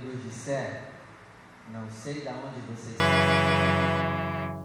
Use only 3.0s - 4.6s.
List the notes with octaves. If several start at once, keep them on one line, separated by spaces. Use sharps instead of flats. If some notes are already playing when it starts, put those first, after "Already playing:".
Already playing: F#2 C#3 E3 B4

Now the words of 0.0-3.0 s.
vos disser: Não sei de onde vocês